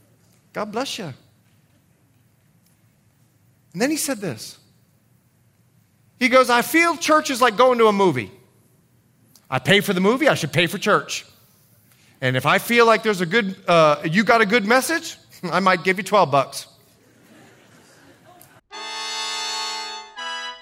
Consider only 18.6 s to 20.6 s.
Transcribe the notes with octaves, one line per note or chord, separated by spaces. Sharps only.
A3 D#4 F#4 G#4 A5
B3 E5 G#5 B5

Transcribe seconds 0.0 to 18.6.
God bless you. And then he said this. He goes, I feel church is like going to a movie. I pay for the movie, I should pay for church. And if I feel like there's a good, uh, you got a good message, I might give you 12 bucks.